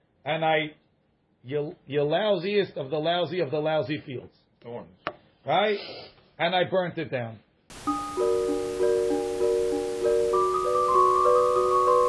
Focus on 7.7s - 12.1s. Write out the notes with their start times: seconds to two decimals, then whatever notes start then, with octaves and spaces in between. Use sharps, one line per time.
7.87 D4 D#6
8.17 F#4 A#4 D5
8.48 D4
8.79 F#4 A#4 D5
9.10 D4
9.40 F#4 A#4 D5
9.72 D4
10.02 F#4 A#4 D5
10.33 F#4 D6
10.54 D#6
10.64 B4 D5
10.75 D6
10.88 C6
10.94 F#4 C#6
11.15 D6
11.25 B4 D5
11.35 D#6
11.56 F#4 D#6
11.71 C#6
11.87 B4 D5 C6